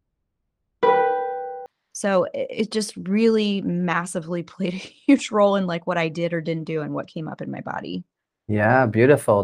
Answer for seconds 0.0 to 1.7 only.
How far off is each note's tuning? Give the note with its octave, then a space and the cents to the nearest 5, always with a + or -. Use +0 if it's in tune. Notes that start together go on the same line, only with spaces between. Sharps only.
B4 +0 G5 +0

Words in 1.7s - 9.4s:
so it, it just really massively played a huge role in like what I did or didn't do and what came up in my body. Yeah, beautiful.